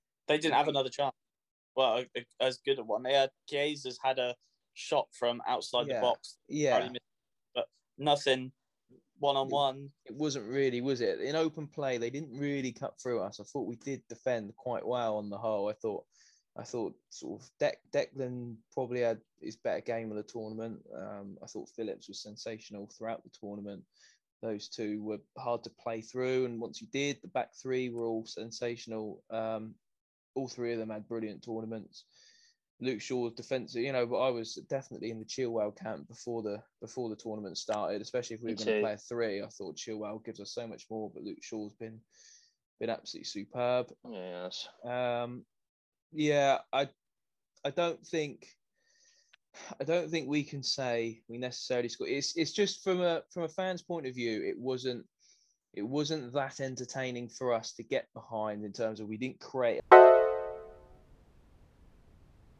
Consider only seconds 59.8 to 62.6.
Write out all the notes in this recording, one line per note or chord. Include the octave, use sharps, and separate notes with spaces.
F#4 A4 C5 D#5 E5 F#5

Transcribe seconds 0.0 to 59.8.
They didn't have another chance. Well, as good a one. They had Chiesa's had a shot from outside Yeah. the box, yeah missed, but nothing one on one. it wasn't really was it in open play they didn't really cut through us i thought we did defend quite well on the whole i thought I thought sort of De- Declan probably had his better game of the tournament. Um, I thought Phillips was sensational throughout the tournament. those two were hard to play through. And once you did, the back three were all sensational. Um, all three of them had brilliant tournaments. Luke Shaw's defensive, you know, but I was definitely in the Chilwell camp before the before the tournament started, especially if we were going to play a three. I thought Chilwell gives us so much more, but Luke Shaw's been been absolutely superb. Yes. Um, yeah, I I don't think I don't think we can say we necessarily scored. It's it's just from a from a fan's point of view, it wasn't it wasn't that entertaining for us to get behind in terms of we didn't create